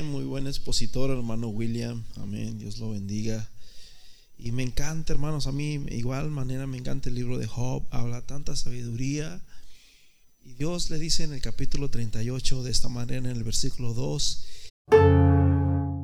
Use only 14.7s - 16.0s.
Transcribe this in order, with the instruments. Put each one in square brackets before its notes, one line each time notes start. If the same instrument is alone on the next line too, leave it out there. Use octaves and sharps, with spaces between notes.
[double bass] F2 C#3 [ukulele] A4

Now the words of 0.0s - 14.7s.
Muy buen expositor, hermano William. Amén. Dios lo bendiga. Y me encanta, hermanos, a mí igual manera me encanta el libro de Job. Habla tanta sabiduría. Y Dios le dice en el capítulo 38 de esta manera, en el versículo 2,